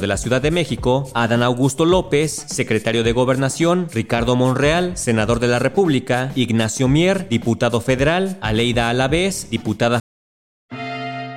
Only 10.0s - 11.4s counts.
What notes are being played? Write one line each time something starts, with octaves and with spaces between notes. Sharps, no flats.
C3 A4 D#5 F5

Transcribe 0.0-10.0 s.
de la Ciudad de México, Adán Augusto López, secretario de Gobernación, Ricardo Monreal, senador de la República, Ignacio Mier, diputado federal, Aleida Alavés, diputada